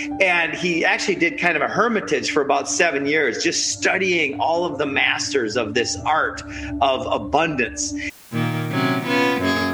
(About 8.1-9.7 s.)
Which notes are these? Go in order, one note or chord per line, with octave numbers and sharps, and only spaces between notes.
A#2 D#3 A#3
C3 F#3 C#4
B3 C#4 F4
F#2 A#3 G#4